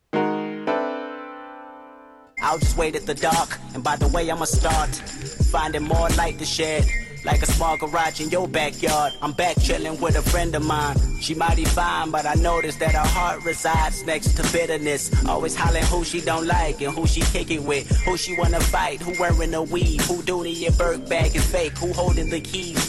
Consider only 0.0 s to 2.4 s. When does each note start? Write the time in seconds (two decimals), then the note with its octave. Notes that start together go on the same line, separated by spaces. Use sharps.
0.13 D#3 G#3 F#4 A#4 F#5
0.67 C4 D4 A4 B4 E5